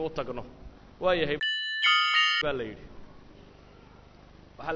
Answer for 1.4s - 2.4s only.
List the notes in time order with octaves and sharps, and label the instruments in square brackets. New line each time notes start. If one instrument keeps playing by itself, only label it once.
[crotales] A6 F#7
D#6 F6 C7 C#7 F#7 G7
D#6 A#6 C#7 F7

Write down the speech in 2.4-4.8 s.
baa la yidhi. Waxaa